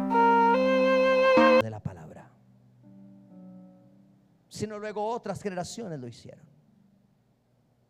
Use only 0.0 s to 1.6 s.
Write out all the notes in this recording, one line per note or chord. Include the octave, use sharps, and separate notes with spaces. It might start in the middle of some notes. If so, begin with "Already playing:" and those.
Already playing: G3 C4
A#4
C5
A#3 D#4